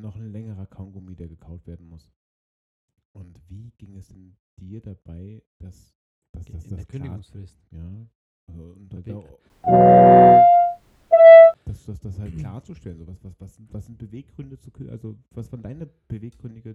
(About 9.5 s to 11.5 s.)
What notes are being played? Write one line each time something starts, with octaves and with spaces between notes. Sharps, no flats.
E2 B2 F#3 F5
E5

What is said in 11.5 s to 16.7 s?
das, das, das halt klarzustellen, so was, was, was, sind- was sind Beweggründe zu kündigen, also was waren deine Beweggründe